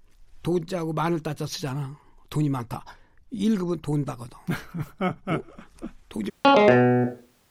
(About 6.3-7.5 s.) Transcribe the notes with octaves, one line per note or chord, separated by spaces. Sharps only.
C#4
G#3
B2